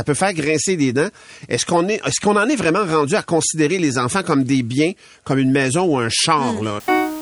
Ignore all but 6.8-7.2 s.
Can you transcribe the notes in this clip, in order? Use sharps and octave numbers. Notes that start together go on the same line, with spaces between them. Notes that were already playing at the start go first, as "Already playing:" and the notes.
D#4 F#4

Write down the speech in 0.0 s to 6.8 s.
peut faire grincer des dents. Est-ce qu'on est, est-ce qu'on en est vraiment rendu à considérer les enfants comme des biens, comme une maison ou un char, là?